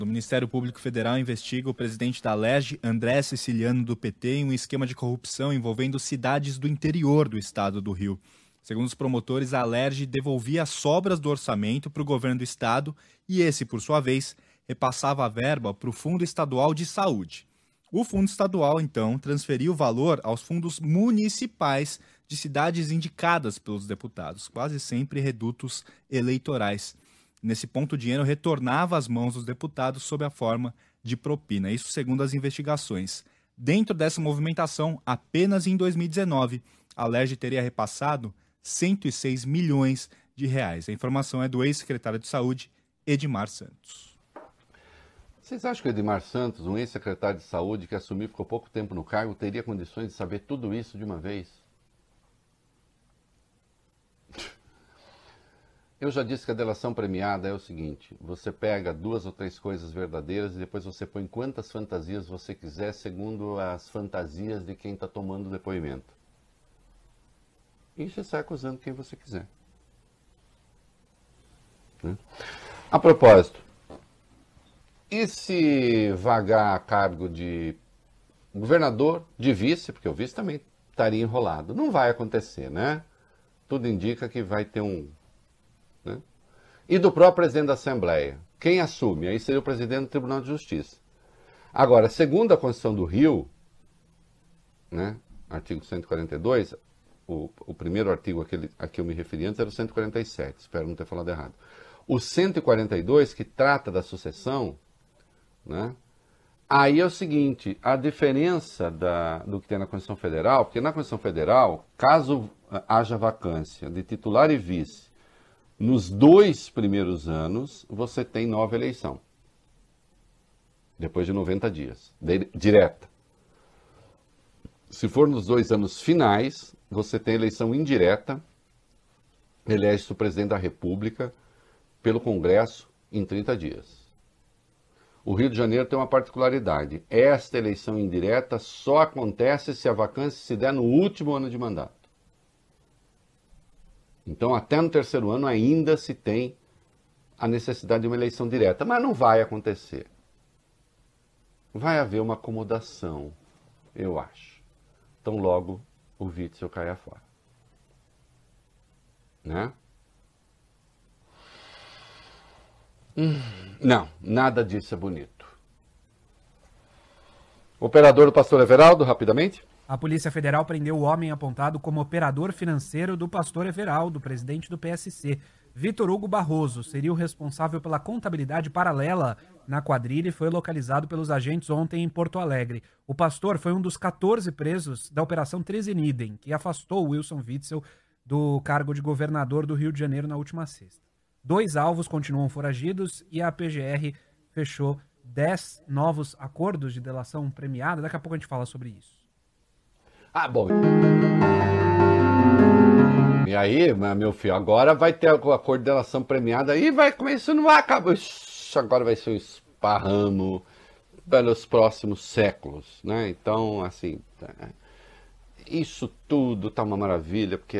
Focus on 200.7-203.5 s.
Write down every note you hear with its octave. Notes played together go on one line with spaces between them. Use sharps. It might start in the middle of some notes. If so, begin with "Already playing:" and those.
Already playing: F3 G#3
D#3
D#3
D#3
G2
G2
F3
G2
C4
B2
G#3
B2
C#3
C#3